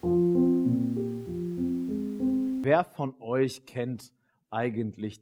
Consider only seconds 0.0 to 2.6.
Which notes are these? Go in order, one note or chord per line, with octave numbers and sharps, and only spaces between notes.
F3
C4
A#2
G4
F3
C4
G#3
C4